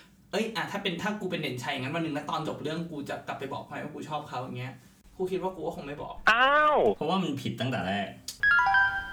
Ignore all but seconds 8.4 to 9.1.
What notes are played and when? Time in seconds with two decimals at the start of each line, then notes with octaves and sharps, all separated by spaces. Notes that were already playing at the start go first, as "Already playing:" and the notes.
8.43 G#6
8.51 F6
8.59 B5
8.66 G5
8.74 G6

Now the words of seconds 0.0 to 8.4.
เอ้ยอะถ้าเป็นถ้ากูเป็นเด่นชัยงั้นวันหนึ่งแล้วตอนจบเรื่องกูจะกลับไปบอกใครว่ากูชอบเขาอย่างเงี้ยกูคิดว่ากูก็คงไม่บอกเพราะว่ามันผิดตั้งแต่แรก